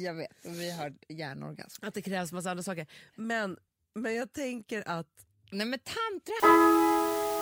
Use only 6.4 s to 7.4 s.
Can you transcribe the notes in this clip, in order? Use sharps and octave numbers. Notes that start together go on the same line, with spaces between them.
E4 G#4 B5